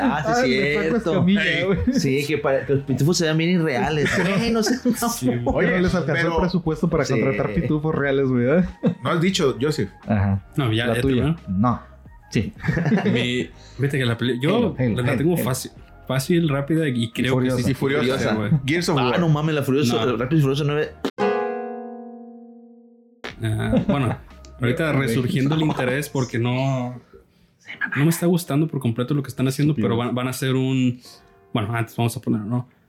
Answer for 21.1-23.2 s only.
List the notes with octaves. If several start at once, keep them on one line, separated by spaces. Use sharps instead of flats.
A#3 B3 G#4 C5